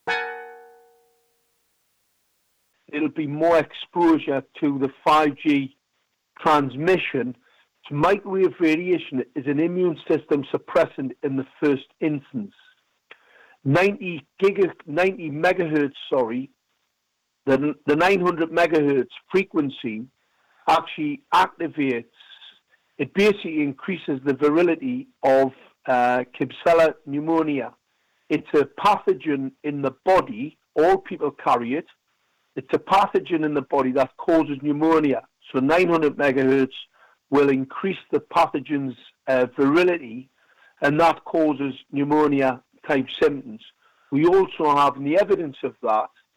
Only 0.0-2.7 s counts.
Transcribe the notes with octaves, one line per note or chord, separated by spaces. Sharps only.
A#4 F#5 G#5 A5